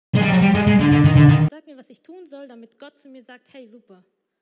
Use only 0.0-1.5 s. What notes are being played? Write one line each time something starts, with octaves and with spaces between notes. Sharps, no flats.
G#3
G3
F#3
G3
G#3
G#3
D3
D3
D#3
D3
D#3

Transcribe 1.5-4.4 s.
Sag mir, was ich tun soll, damit Gott zu mir sagt, hey, super,